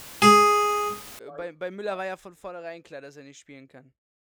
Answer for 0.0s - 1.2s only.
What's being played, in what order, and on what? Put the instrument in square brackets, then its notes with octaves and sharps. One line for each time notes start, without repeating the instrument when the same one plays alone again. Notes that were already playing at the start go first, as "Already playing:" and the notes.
[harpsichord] G#4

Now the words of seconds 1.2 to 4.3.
bei, bei Müller war ja von vornherein klar, dass er nicht spielen kann.